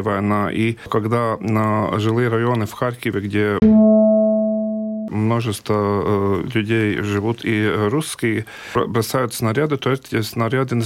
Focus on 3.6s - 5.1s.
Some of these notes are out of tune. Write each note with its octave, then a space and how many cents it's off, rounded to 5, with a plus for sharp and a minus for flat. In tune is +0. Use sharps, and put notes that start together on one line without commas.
A3 -25